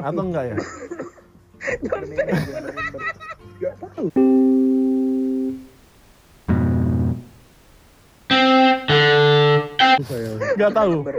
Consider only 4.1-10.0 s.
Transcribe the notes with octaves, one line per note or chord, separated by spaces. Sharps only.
C4 G4
F2 G#2 B2
C4
D3
C5 G5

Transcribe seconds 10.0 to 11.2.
saya. Gak tahu.